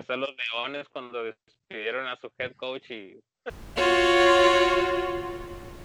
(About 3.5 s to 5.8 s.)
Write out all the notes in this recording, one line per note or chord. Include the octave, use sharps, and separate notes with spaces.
F4 F#4 C#5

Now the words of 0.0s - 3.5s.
Que los leones cuando despidieron a su head coach y.